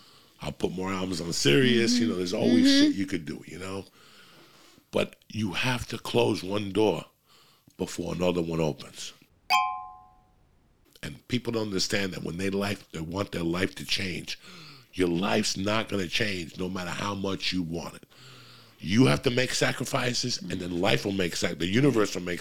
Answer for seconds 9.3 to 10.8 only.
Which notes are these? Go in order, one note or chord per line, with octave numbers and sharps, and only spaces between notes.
F#5 G#5 C6 D7